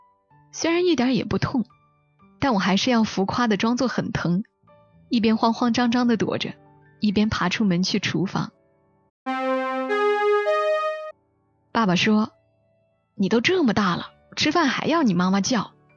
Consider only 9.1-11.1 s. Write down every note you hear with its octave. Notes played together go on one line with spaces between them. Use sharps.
C4
G#4
D#5